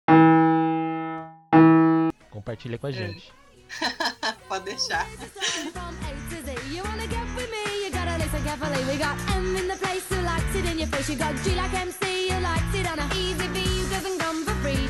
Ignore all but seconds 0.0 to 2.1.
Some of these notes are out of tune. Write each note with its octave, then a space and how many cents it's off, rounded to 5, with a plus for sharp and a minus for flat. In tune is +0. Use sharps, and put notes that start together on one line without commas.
E3 -35
E3 -30